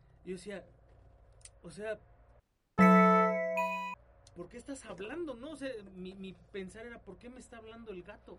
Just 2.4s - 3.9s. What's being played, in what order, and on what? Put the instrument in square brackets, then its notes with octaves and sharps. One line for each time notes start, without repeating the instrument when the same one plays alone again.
[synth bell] F#3 B6 C#7 [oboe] A4 [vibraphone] E5
[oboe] B5 [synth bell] D#7